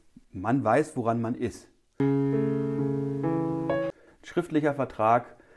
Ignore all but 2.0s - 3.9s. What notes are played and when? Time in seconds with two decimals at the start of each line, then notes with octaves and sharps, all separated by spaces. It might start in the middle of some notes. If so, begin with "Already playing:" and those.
Already playing: C#3
2.33 A3
2.78 C#3
3.23 E3
3.70 C#5